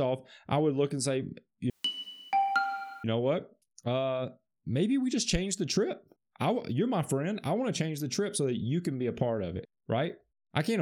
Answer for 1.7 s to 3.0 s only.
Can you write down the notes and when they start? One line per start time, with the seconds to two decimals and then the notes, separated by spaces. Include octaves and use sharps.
1.84 F#7
2.33 G5
2.56 F6